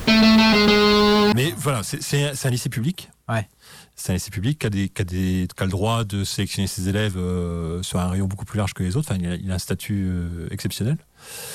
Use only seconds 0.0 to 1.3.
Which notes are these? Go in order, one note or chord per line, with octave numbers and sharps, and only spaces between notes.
A3
A3
A3
G#3
G#3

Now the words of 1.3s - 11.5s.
Mais voilà, c'est- c'est c'est un lycée public. Ouais. C'est un lycée public qui a, des, qui, a des, qui a le droit de sélectionner ses élèves euh, sur un rayon beaucoup plus large que les autres. Enfin, il a, il a un statut euh, exceptionnel.